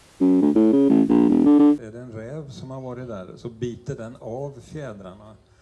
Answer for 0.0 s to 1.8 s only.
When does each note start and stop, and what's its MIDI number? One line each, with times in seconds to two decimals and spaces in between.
0.20 0.40 42
0.42 0.50 38
0.55 0.69 45
0.73 0.87 49
0.89 1.02 33
1.09 1.28 34
1.29 1.42 28
1.45 1.56 50
1.59 1.71 50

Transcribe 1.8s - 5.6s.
är det en räv som har varit där så biter den av fjädrarna